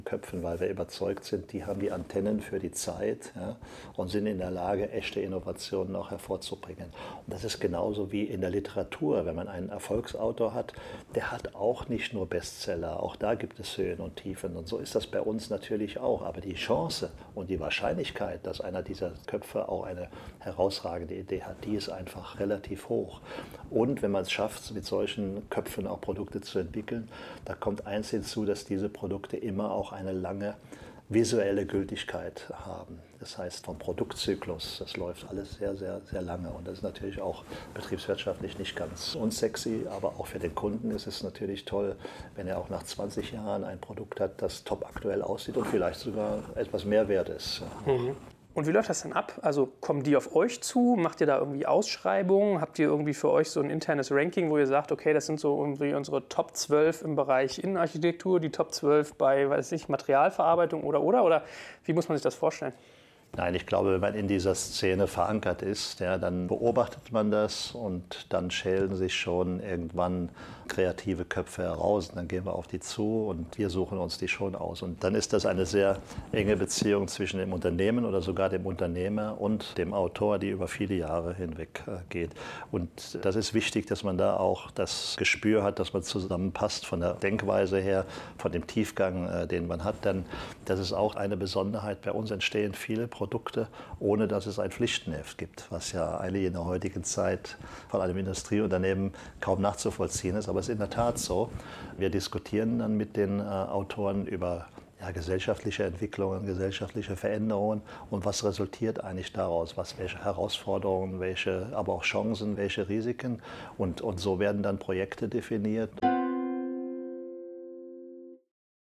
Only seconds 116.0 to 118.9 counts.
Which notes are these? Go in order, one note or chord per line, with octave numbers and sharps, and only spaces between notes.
B3 C4 F4 B4 F#5